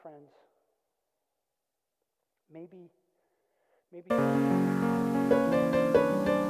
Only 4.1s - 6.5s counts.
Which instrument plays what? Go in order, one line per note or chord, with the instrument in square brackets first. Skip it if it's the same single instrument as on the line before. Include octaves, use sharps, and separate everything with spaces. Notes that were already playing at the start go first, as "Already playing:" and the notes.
Already playing: [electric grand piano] A#3 [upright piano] C5 D5
[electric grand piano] C#3
C#4
F#3
C#4
A#3
C#3
C#4
[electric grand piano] A#3 [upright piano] B4 C#5
[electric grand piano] E3
[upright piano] C5 D5
[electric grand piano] E3
[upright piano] C5 D5
[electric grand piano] D4
[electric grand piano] D4 [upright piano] B4 C#5
[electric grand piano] G3
[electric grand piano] D4 [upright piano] C5 D5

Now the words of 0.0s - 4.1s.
friends, maybe maybe